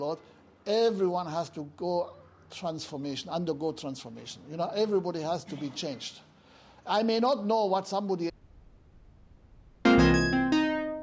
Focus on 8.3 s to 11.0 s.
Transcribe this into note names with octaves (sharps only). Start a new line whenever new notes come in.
G#3 A#3 C4 F4 C5
C2 E3 F4 D#5 G#5 E7
G#6
C4
D#4